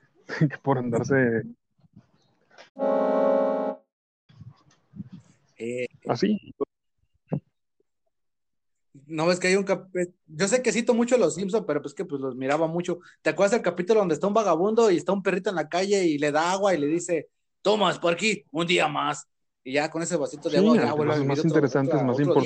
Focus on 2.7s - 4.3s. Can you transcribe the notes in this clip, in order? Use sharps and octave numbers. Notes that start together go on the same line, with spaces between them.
F#3 G#3 A3 C4 C#4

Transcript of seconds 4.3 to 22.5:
Eh, así. No ves que hay un cap... Yo sé que cito mucho a los Simpsons, pero pues que pues los miraba mucho. ¿Te acuerdas del capítulo donde está un vagabundo y está un perrito en la calle y le da agua y le dice, tomas por aquí, un día más? Y ya con ese vasito de Sí, agua ya ante vuelve a cosas vivir más otro- interesantes, otra- más otro día, pues.